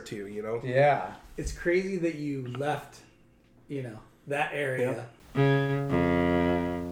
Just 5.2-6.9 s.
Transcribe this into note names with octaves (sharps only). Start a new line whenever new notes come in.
C#3
F2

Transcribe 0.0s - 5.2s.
two. You know. yeah, it's crazy that you left, you know, that area, Yeah.